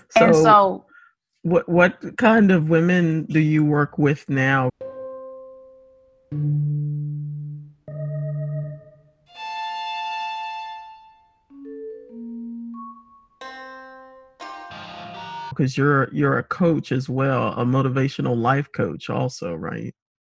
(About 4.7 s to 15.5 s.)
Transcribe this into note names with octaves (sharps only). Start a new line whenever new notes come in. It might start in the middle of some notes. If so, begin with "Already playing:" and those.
C5
D3
D3 D#5
F5 A5
C#4
A4
B4
A#3
C#6
C4
D#4 F4 G4
G#2 F3
G4 A#5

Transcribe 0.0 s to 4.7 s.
So, and so what what kind of women do you work with now?